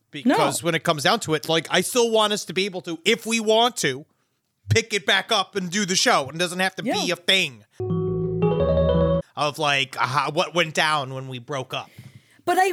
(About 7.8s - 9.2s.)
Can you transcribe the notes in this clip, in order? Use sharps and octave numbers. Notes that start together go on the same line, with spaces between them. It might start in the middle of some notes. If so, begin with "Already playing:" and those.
Already playing: G#2 F#4
E3
A1
A1
E3 G#4
B4
D#2 C#5
D#5
G#1 C#5
B4
E3
C#5